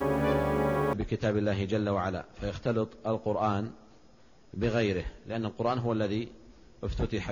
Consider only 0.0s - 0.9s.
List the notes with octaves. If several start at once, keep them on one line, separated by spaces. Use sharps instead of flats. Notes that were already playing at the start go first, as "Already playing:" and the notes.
Already playing: D2 C#3 G3 C#4
B4 D5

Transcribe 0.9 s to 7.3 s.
بكتاب الله جل وعلا فيختلط القرآن بغيره لأن القرآن هو الذي افتتح